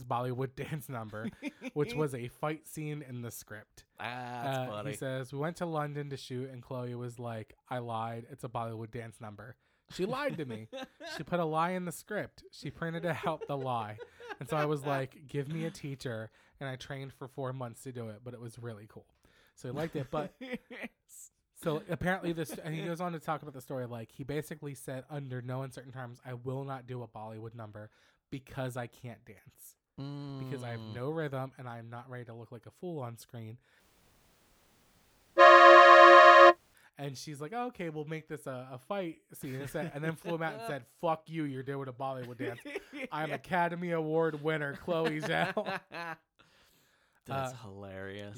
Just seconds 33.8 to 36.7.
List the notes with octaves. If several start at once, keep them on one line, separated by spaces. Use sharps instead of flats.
F4 C#5 D#5